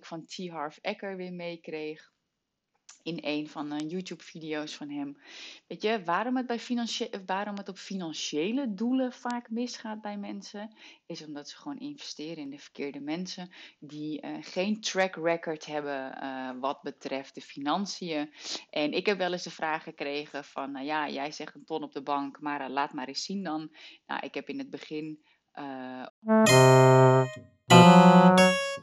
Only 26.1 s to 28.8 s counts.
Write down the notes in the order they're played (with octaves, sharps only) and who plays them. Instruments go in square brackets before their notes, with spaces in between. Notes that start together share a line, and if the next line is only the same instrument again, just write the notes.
[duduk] A3
[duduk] C3 [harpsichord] D#5 C6
[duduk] B2 [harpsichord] F3 B5
[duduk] F#3
[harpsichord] C#5